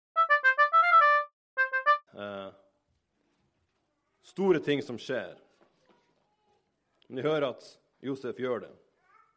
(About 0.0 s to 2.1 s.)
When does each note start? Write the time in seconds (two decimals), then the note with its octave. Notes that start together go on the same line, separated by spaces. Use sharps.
0.16 E5
0.30 D5
0.44 C5
0.58 D5
0.73 E5
0.83 F5
0.92 E5
1.01 D5
1.58 C5
1.73 C5
1.87 D5